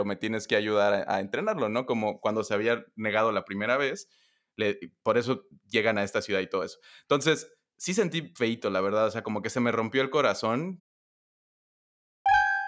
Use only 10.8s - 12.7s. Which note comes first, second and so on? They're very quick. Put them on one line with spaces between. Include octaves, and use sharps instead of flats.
G5 G#6 G#5 G6